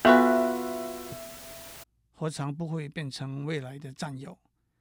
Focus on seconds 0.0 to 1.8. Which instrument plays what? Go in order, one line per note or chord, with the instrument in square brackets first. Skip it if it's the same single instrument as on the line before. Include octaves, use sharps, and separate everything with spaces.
[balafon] B3 A4 [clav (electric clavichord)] F4 F#4 B4 [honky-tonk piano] E5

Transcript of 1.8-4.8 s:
何尝不会变成未来的战友？